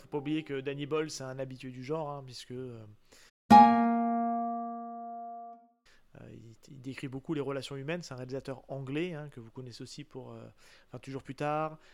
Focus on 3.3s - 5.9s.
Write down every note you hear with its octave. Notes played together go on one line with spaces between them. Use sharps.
A#3 G#5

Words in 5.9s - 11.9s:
il, il décrit beaucoup les relations humaines. C'est un réalisateur anglais hein, que vous connaissez aussi pour euh, 28 jours plus tard,